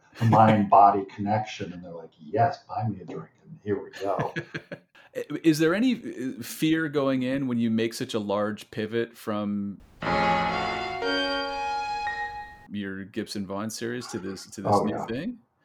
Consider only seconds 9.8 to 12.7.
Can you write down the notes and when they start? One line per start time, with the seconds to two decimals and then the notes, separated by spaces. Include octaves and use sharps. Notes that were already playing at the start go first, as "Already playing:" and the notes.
10.02 A1 F2 G#4 C#5
10.49 F#4 F5
11.02 C#4 A#4 G6
11.46 G#5
12.07 A#6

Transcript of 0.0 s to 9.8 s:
the mind body connection, and they're like, yes, buy me a drink, and here we go. Is there any uh, fear going in when you make such a large pivot from